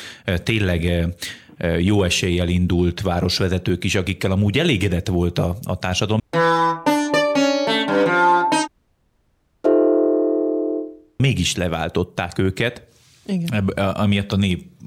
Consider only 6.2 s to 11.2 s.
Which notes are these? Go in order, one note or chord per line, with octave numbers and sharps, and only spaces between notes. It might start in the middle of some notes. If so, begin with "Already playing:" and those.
E3
D4
D5
C#4
A3
G2
F3
D#4
D#4 F4 G4 A4 C5 E5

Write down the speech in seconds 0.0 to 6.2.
ö, tényleg ö, jó eséllyel indult városvezetők is, akikkel amúgy elégedett volt a, a társadalom,